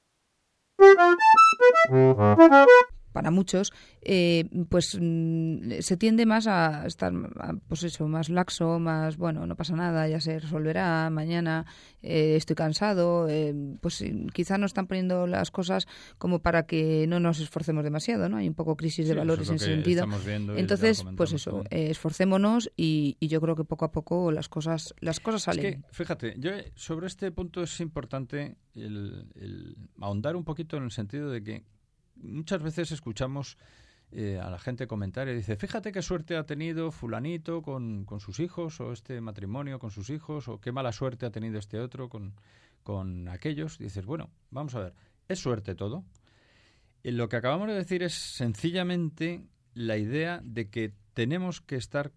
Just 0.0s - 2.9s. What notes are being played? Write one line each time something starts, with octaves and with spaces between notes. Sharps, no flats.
G4
F4
A5
E6
B4
E5
C3
G#2
E4
C#4
B4